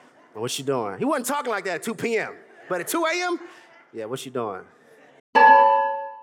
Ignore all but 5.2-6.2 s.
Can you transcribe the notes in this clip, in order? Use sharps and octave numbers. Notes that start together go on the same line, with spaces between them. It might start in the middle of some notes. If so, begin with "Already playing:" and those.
C#5 A5 B5